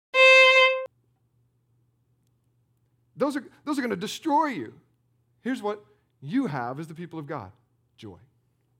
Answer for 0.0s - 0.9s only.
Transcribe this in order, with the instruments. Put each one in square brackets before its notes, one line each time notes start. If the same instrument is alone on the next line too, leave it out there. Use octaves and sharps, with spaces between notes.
[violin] C5